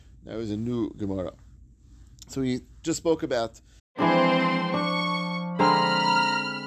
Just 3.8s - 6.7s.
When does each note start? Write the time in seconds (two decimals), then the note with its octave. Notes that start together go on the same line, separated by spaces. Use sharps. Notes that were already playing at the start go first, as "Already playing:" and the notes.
3.98 E3 F3 G#3 C4 D4 C5 C6
4.74 D4 C#6
5.59 D3 G#3 C4 A#5 B5 F6